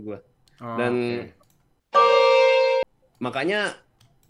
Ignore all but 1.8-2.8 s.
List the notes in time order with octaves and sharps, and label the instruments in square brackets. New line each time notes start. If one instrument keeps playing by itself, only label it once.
[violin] A#4 C5 [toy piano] C#5 G5 D6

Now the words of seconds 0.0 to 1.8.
gua. Oh, Dan okay